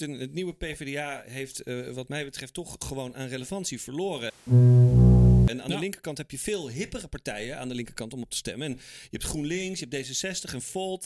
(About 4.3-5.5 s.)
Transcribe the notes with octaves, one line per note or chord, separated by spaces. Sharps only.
B2
B1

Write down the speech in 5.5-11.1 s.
En aan Ja. de linkerkant heb je veel hippere partijen aan de linkerkant om op te stemmen. En je hebt GroenLinks, je hebt D66 en Volt.